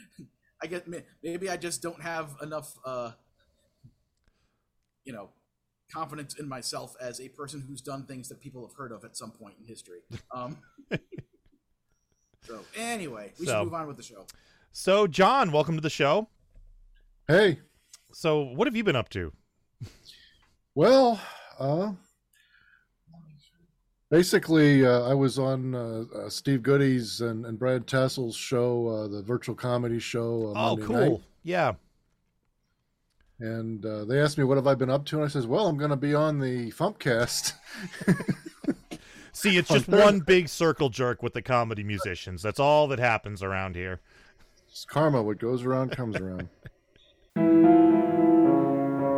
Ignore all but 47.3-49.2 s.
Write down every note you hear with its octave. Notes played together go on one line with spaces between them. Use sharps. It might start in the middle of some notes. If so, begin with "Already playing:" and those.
E3 E4
F3 F4
E3 E4
E3 E4
C#3 C#4
C#3 C#4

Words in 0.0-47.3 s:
I get maybe I just don't have enough, uh, you know, confidence in myself as a person who's done things that people have heard of at some point in history. Um, so anyway, we So- should move on with the show. So, John, welcome to the show. Hey, So, what have you been up to? well, uh, basically, uh, I was on uh, uh, Steve Goodie's and, and Brad Tassell's show, uh, the virtual comedy show. Uh, Oh, Monday cool. night. Yeah. And uh, they asked me, what have I been up to? And I says, well, I'm going to be on the Fumpcast. See, it's just one big circle jerk with the comedy musicians. That's all that happens around here. It's karma. What goes around comes around.